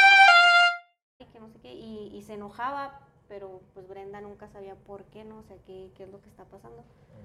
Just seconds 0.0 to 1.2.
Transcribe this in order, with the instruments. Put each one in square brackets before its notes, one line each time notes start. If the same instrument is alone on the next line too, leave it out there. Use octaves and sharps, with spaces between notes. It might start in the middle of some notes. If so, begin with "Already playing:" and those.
Already playing: [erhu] G5
F5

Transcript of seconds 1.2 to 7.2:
y que no sé qué, y, y se enojaba, pero pues Brenda nunca sabía por qué, ¿no? O sea, qué, qué es lo que está pasando.